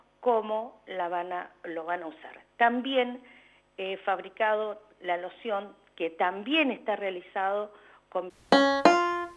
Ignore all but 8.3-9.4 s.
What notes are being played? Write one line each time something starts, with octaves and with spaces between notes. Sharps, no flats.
C#4
F4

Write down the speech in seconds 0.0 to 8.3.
cómo la van a, lo van a usar. También he fabricado la loción que también está realizado con